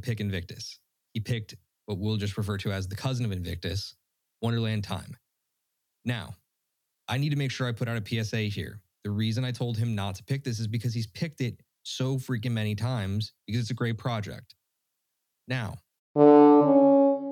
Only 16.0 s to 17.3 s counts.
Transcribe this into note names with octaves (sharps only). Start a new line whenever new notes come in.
D3
C#4